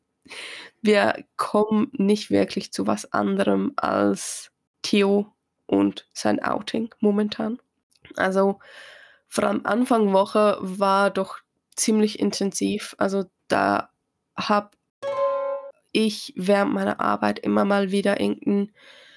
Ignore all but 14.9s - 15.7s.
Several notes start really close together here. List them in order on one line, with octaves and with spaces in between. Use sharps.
C#5 A4 C5 C#4